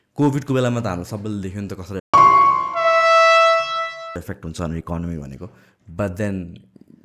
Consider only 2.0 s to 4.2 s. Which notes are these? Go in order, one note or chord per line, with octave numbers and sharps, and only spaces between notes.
C6 C#6
E5